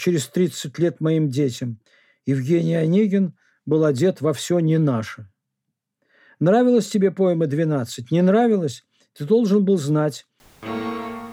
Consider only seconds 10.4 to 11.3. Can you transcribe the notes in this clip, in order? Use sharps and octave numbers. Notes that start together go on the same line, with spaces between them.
A2 A3 A#3 C#6